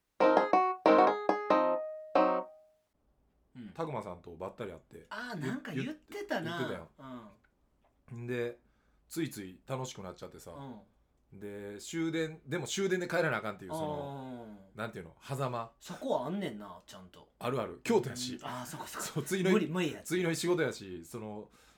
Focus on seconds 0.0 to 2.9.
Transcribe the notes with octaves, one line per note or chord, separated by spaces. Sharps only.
F3 C4 D#4 A#4
G#4
F#4
D#3 G#3 C4 D#4 A#4
F#4
G#4
G#4
F3 C4 D#4 D#5
F#3 C4 D#4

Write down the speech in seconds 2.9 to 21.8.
うん。拓磨さんとばったり会ってあーなんか言ってたな。言ってたよ。ん。でついつい楽しくなっちゃってさ、うんうんで終電でも終電で帰らなあかんっていうそのうんなんていうの狭間。そこはあんねんなちゃんと。あるある。京都やし、うん。ああそこそこそう次の無理無理やつ次の日仕事やしその